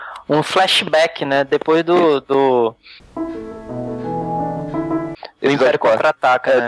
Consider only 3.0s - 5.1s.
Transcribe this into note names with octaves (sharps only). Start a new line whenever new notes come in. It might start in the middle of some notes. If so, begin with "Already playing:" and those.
E4
A3
A3
B2
A3
E3
E3
D4
D3
E4
E4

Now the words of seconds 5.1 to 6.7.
do Império. Contra-Ataca, É, né?